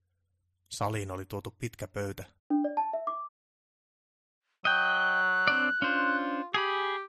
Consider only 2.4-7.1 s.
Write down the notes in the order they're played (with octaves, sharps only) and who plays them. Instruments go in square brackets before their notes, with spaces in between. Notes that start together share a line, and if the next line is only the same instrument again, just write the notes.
[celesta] D4
D5
A5
E5
D6
[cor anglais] F#3 [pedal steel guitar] D#5 G5 [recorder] F#6
[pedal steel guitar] C4 D4 D5
[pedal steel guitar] C#4 D4 C5 [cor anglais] F4
[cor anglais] G4 [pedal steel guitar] G#4 G#5 B5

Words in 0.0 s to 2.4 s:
Saliin oli tuotu pitkä pöytä,